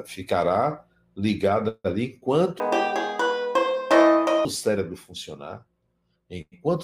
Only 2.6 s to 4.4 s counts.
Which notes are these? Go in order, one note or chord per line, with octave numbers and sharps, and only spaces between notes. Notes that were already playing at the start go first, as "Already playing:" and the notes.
Already playing: D#3 G#3 B3
G4
G#4
B4
C5
E3 A3 D#5
D#5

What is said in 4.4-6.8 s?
o cérebro funcionar, enquanto